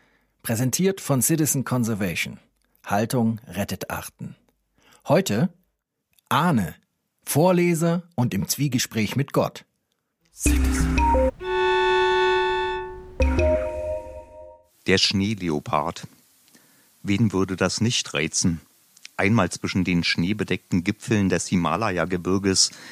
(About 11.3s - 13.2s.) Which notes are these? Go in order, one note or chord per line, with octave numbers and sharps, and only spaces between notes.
F#4 A5